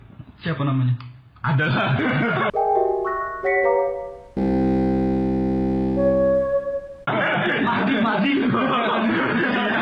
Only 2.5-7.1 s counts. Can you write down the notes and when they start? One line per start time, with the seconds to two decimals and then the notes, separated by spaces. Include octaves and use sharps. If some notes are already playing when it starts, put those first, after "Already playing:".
2.54 G#4 A#4 D#5 E5 G5 G#5
2.75 F#4 G4 A#4 D#5 E5 G#5
3.05 C#6 E6 F#6 A#6
3.43 G4 C#5 F#5 A#6 B6 C#7
3.63 G4 B4 C#5 F5 A#5 D6
4.36 C2
5.96 C#5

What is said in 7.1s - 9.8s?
Mahdi, Mahdi.